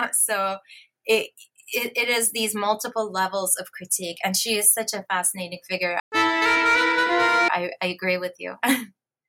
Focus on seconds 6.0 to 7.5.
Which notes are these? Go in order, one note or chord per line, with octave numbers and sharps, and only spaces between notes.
E4 A4
A4
A#4
A#4
E4 B4
B4
F4
A#4